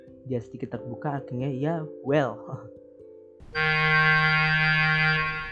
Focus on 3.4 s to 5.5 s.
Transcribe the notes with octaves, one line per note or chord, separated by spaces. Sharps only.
D#3 G6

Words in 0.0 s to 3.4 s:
dia sedikit terbuka akhirnya ya well.